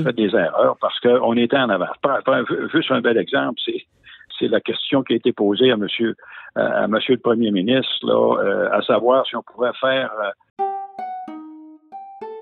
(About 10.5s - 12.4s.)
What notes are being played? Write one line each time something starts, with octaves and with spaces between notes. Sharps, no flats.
G4
F#5
D#4
G5
A4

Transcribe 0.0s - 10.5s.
On a fait des erreurs parce qu'on était en avance. Juste un bel exemple, c'est c'est la question qui a été posée à monsieur à monsieur le premier ministre là, euh, à savoir si on pouvait faire euh,